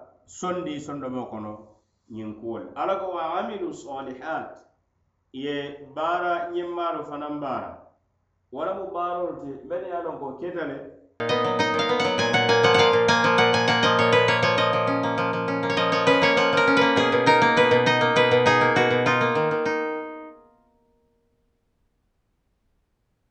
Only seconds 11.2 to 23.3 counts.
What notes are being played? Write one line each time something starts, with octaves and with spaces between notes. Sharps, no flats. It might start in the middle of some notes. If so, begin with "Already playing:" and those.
Already playing: A#2 D#4 F5
B3 D#5
F#3
D#4 D#5
A#2
F5
B3
F#3 F#5
A#2 G#5
A#2 F#5
A#3 G#5
F3 F#5
A#2 F5 F#5
A#2
A#3 G#5
F3
A#2 F#5
A#2 G#5
A#3 F#5
F3 D#5
A#2 C#5
A#2 B4
A#3 C#5
F3 C#5
F3 D#5
F3
C#4
A#3
F3
F3
C#4
A#3
C#5
F3 D#5
F3 C#5
C#4 B4
A#3 C#5
F3 F#5
F3 A#4
C#4
A#3 B4
B2 G#4
B2
D#4 A#4
A#3
B2 B4
B2
D#4 D#5
A#3
B2 B4
B2
D#4 G#4
A#3
B2 F#4
B2
D#4 F4
A#3
D#3
D#3
D#4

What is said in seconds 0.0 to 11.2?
sondi sondomo kono ñiŋ kuwol. Alla ko wa amilu solihat ye baara ñimmaalu fanaŋ baara wo lemu baarolu ti mennu ye a loŋ ko keta le